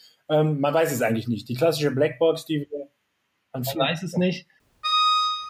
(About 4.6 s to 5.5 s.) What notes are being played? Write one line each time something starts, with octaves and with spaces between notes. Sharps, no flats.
D#6